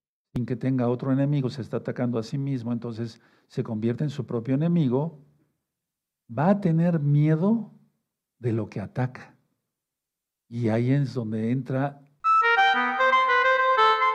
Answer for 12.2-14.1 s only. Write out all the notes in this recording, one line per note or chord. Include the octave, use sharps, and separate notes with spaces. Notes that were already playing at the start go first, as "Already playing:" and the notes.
E6
A#4
G5
B3
C5
C6
B4
C5
C5
A4
C6